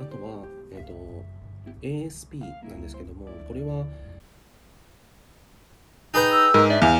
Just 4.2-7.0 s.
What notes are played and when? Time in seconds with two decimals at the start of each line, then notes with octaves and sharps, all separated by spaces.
6.14 D#4 G#4 B4 G5
6.32 E6
6.54 G#2 A#4
6.70 D4 E5
6.82 E2 F5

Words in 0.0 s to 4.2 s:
あとは、えーと、ASP なんですけどもこれは、